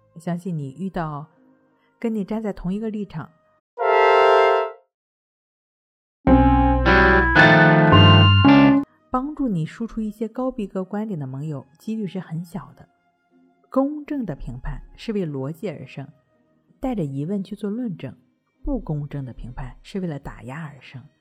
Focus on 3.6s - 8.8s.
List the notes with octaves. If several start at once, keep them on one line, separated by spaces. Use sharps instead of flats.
G4 A4 A#4 C5 E5 F5
B1 C4 C#4
F#3 G3 E4
D#3 F3 A3 F#6 A6
G2 C6 F6
C#2 C#4 D4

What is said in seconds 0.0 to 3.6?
相信你遇到。跟你站在同一个立场，